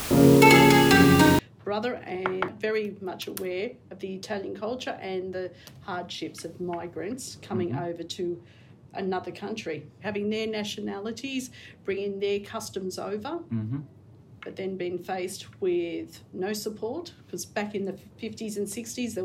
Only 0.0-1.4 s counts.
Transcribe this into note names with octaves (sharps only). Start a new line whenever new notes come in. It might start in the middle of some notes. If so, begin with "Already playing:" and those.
C#3 F3 A#3
A4
C#3 F3 A#3 G#4
G#4
F#1 F2 C#3 F3 G4
D#4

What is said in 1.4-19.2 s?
brother and very much aware of the Italian culture and the hardships of migrants coming over to another country, having their nationalities, bringing their customs over. hmm But then being faced with no support, because back in the 50s and 60s there